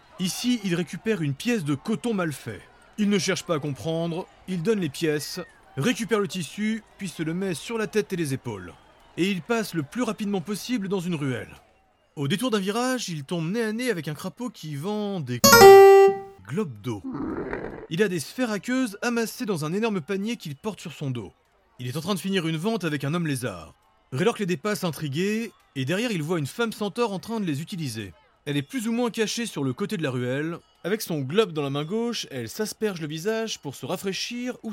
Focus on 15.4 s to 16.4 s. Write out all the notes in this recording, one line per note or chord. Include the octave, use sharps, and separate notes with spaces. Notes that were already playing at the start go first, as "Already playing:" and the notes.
C#5
A#4
G4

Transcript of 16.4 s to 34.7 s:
globes d'eau. Il a des sphères aqueuses amassées dans un énorme panier qu'il porte sur son dos. Il est en train de finir une vente avec un homme lézard. Raylork les dépasse intrigué, et derrière il voit une femme centaure en train de les utiliser. Elle est plus ou moins cachée sur le côté de la ruelle. Avec son globe dans la main gauche, elle s'asperge le visage pour se rafraîchir ou